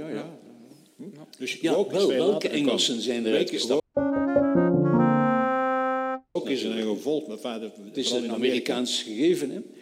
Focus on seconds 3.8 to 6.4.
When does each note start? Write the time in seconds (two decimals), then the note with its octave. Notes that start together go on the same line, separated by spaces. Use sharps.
3.96 C#4 D4
4.11 C#4 D#4
4.26 F4
4.36 C#4 E4
4.55 F3 D#4
4.74 D3
4.84 C#4
4.93 A#3
4.98 C4